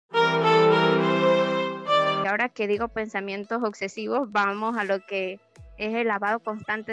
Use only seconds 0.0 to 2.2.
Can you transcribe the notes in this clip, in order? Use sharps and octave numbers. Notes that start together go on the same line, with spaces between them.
E3 G3 C4 A#4
A4
A#4
C5
D#3 G3 C4 D5